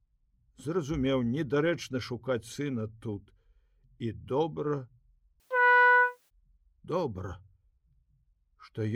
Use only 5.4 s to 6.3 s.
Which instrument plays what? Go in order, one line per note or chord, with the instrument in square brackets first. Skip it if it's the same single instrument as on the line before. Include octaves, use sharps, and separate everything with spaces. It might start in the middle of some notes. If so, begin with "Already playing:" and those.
[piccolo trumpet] B4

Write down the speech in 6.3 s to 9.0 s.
добра, што